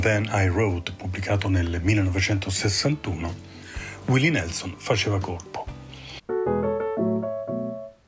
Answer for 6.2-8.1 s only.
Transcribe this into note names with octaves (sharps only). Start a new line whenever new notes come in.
F#4 A4
E2 B2 G#3 G#4 B4
A4 C#5
A4 C#5
A2 F#3 A3 C#5 E5
C#5 E5
B2 F#3 A3 C#5 E5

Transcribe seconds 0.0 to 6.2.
Then I Wrote, pubblicato nel 1961, Willie Nelson faceva corpo.